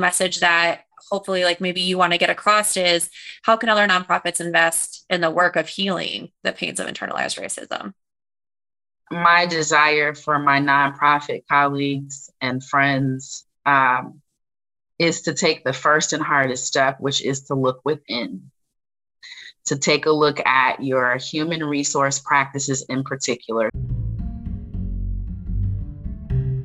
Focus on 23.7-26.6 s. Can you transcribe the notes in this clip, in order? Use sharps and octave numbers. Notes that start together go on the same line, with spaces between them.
C3
A1
A#3
F#1
F#1
F3
G1
D3
D3
A3
C3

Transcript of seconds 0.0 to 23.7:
message that hopefully like maybe you want to get across is how can other nonprofits invest in the work of healing the pains of internalized racism? My desire for my nonprofit colleagues and friends um, is to take the first and hardest step, which is to look within to take a look at your human resource practices in particular.